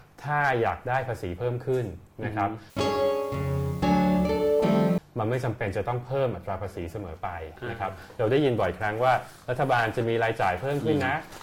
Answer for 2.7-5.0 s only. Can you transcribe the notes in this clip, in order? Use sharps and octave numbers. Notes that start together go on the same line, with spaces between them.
C#4 D4 E4 G#4 C#5
F2 C#3
D2 F#3 D4 C#5 G#5
A4 D5
D#3 F3 G3 A3 C4